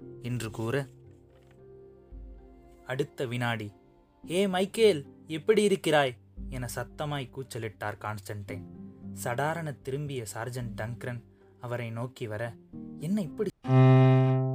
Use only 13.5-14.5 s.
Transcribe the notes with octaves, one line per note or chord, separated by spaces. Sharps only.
C3